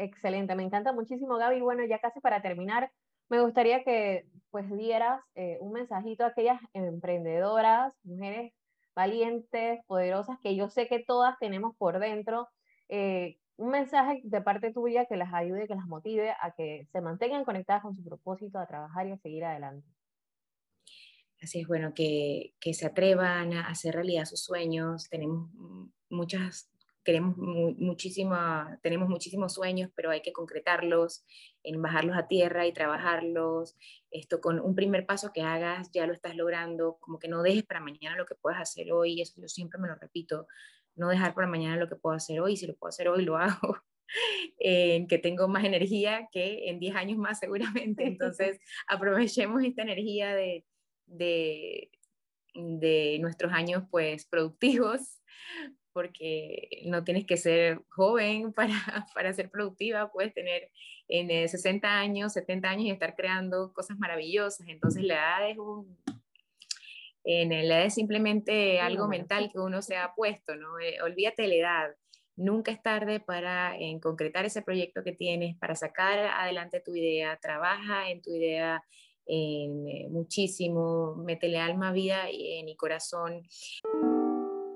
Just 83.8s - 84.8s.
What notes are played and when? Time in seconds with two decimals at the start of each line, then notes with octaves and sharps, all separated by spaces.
83.85 A4
83.94 D#4
84.03 B3
84.12 G4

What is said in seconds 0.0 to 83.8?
Excelente. Me encanta muchísimo, Gaby. Bueno, ya casi para terminar, me gustaría que pues dieras eh, un mensajito a aquellas emprendedoras, mujeres valientes, poderosas, que yo sé que todas tenemos por dentro. Eh, un mensaje de parte tuya que las ayude, que las motive a que se mantengan conectadas con su propósito, a trabajar y a seguir adelante. Así es, bueno, que, que se atrevan a hacer realidad sus sueños. Tenemos muchas queremos muchísima, tenemos muchísimos sueños, pero hay que concretarlos, en bajarlos a tierra y trabajarlos. Esto con un primer paso que hagas, ya lo estás logrando, como que no dejes para mañana lo que puedas hacer hoy, eso yo siempre me lo repito, no dejar para mañana lo que puedo hacer hoy, si lo puedo hacer hoy, lo hago. en que tengo más energía que en 10 años más seguramente, entonces aprovechemos esta energía de, de, de nuestros años pues productivos porque no tienes que ser joven para, para ser productiva, puedes tener en 60 años, 70 años y estar creando cosas maravillosas. Entonces la edad es un... En la edad es simplemente algo mental que uno se ha puesto, ¿no? Eh, olvídate de la edad. Nunca es tarde para concretar ese proyecto que tienes, para sacar adelante tu idea, trabaja en tu idea, eh, muchísimo, métele alma, vida en y corazón,